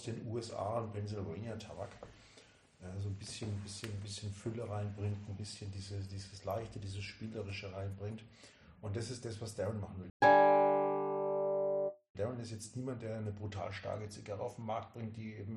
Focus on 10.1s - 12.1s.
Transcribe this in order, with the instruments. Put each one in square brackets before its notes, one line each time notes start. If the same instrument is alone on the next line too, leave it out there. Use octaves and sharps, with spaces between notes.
[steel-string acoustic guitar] D3 G3 G#5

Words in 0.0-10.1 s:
den USA und Pennsylvania Tabak. Ja, so ein bisschen, bisschen, bisschen Fülle reinbringt, ein bisschen diese, dieses Leichte, dieses Spielerische reinbringt. Und das ist das, was Darren machen will.